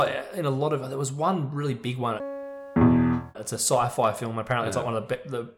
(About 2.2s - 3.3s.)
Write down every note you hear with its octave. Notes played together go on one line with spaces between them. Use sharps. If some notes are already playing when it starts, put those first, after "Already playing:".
Already playing: C#4
E2 B2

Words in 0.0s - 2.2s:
like in a lot of. There was one really big one.